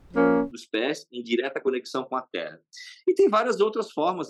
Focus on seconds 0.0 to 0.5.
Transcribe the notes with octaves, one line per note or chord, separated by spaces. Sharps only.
F3 A#3 C#4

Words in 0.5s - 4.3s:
dos pés, em direta conexão com a terra. E tem várias outras formas